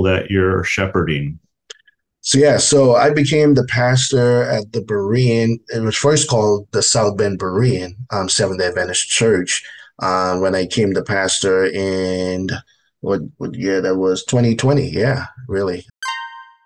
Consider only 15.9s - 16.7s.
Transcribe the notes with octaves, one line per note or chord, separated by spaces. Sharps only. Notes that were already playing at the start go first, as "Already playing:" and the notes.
A#5 C6 G6